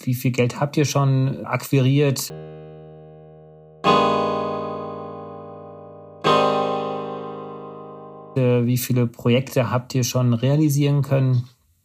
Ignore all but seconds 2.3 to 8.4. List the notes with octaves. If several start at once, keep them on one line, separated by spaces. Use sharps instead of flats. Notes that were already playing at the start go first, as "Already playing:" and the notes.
Already playing: D#2
G2 D#3 G#3 B3
G#2 D#3 G3 C4 D#4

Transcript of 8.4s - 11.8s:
Äh, wie viele Projekte habt ihr schon realisieren können?